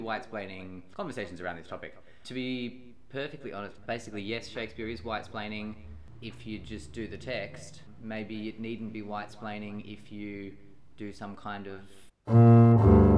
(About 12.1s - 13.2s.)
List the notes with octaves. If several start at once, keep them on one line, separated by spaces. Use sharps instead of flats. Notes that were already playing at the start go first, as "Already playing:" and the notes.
A#2
D2 G2